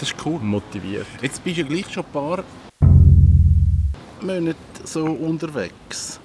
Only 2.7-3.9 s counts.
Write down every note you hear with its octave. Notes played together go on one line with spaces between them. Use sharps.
F1 C#2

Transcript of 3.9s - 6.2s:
Monate so unterwegs.